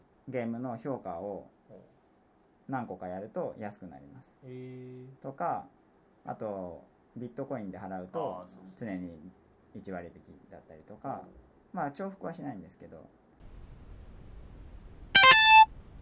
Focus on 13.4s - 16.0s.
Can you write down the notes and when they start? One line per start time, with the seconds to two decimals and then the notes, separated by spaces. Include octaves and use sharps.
15.16 G5
15.23 C5
15.31 A5